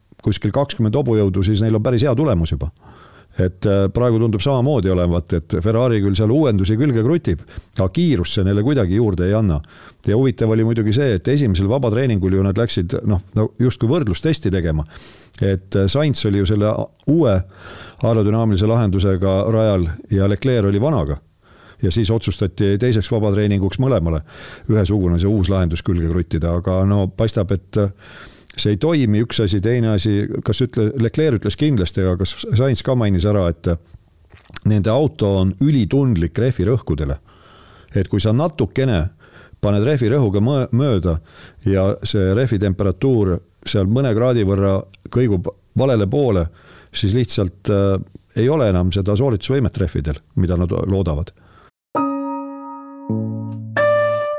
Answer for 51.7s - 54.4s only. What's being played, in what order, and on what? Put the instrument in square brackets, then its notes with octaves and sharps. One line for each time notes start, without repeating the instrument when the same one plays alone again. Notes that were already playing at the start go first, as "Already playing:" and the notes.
[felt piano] C#4 A#5 D#6
[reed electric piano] A2
[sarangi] D5 [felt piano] A6